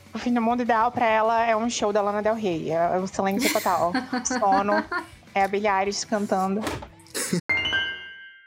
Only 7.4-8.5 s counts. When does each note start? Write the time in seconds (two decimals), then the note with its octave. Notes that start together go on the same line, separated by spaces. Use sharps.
7.49 C7
7.57 F7
7.65 F#7
7.73 G6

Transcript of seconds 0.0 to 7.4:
O fim do mundo ideal pra ela é um show da Lana Del Rey. É o silêncio total. Sono. É a Billie Eilish cantando.